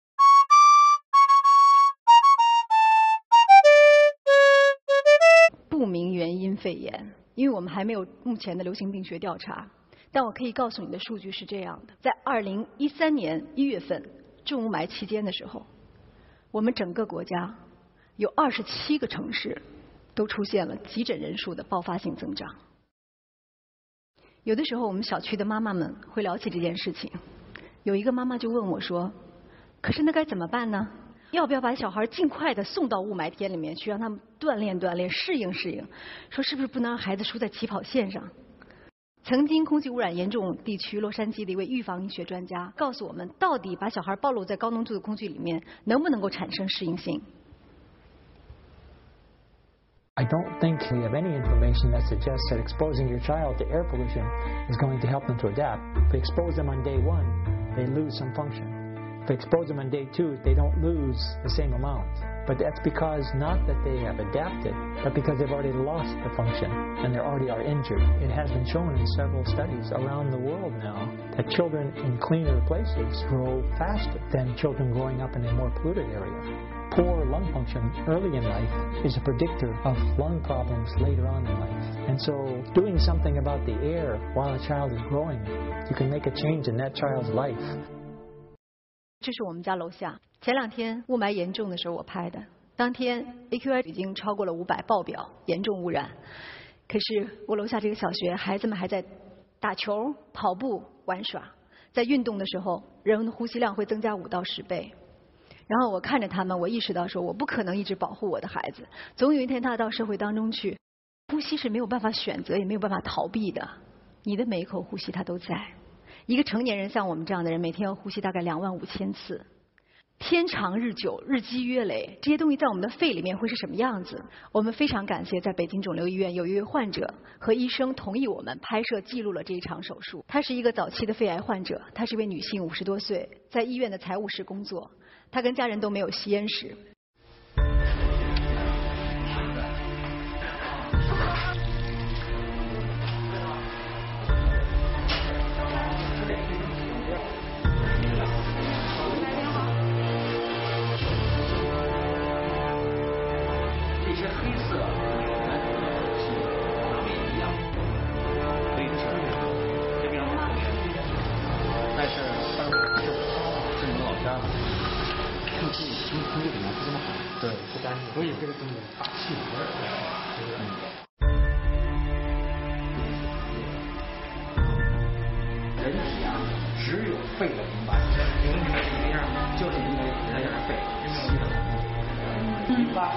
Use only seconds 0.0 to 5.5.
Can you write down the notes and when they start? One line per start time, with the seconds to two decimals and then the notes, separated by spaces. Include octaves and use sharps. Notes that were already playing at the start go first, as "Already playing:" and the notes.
0.19 C#6
0.50 D6
1.13 C#6
1.28 C#6
1.44 C#6
2.07 A#5
2.22 C#6
2.38 A#5
2.70 A5
3.32 A#5
3.48 G5
3.63 D5
4.26 C#5
4.88 C#5
5.05 D5
5.20 E5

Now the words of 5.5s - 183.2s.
不明原因肺炎，因为我们还没有目前的流行病学调查。但我可以告诉你的数据是这样的：在二零一三年一月份重雾霾期间的时候，我们整个国家。有二十七个城市都出现了急诊人数的爆发性增长。有的时候，我们小区的妈妈们会聊起这件事情。有一个妈妈就问我说：“可是那该怎么办呢？要不要把小孩尽快的送到雾霾天里面去，让他们锻炼锻炼、适应适应？说是不是不能让孩子输在起跑线上？”曾经空气污染严重地区洛杉矶的一位预防医学专家告诉我们：到底把小孩暴露在高浓度的空气里面，能不能够产生适应性？I don't think we have any information that suggests that exposing your child to air pollution is going to help them to adapt. If we expose them on day one, they lose some function. If we expose them on day two, they don't lose the same amount. But that's because not that they have adapted, but because they've already lost the function and they already are injured. It has been shown in several studies around the world now that children in cleaner places grow faster than children growing up in a more polluted area poor lung function early in life is a predictor of lung problems later on in life. And so, doing something about the air while a child is growing, you can make a change in that child's life. 这是我们家楼下，前两天雾霾严重的时候我拍的，当天 AQI 已经超过了五百，爆表，严重污染。可是我楼下这个小学，孩子们还在打球、跑步、玩耍，在运动的时候，人的呼吸量会增加五到十倍。然后我看着他们，我意识到说，我不可能一直保护我的孩子，总有一天他到社会当中去，呼吸是没有办法选择，也没有办法逃避的。你的每一口呼吸，它都在。一个成年人像我们这样的人，每天要呼吸大概两万五千次。天长日久，日积月累，这些东西在我们的肺里面会是什么样子？我们非常感谢在北京肿瘤医院有一位患者和医生同意我们拍摄记录了这一场手术。她是一个早期的肺癌患者，她是一位女性，五十多岁，在医院的财务室工作，她跟家人都没有吸烟史。所以这个